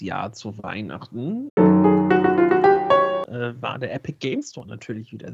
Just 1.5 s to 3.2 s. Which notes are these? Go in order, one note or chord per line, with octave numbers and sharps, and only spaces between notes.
F#2 D#3 F#3 A4
G#4
F#4
F#4
F4
F#4
G4
C#5